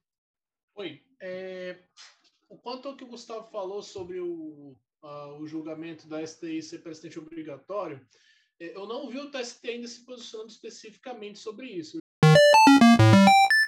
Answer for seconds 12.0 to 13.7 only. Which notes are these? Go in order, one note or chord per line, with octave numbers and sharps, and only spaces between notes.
D#3
D5
A5
C#4
A#3
A2
G3
G5
A6